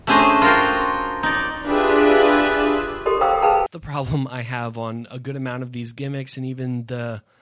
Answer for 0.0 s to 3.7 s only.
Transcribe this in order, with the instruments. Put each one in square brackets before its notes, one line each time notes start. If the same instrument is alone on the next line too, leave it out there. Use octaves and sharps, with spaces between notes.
[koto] A3 C#4 D4 G#4 C5 D#5
F4 F#4 A#4 F5 G5
D#4 D5
[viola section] D4 F4 G4 G#4 B4 E5
[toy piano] G4 A4 A#4 D#5 C6
C5 F5 G5 A#5 D6 E6
G#4 B4 F5 G5 A5 A#5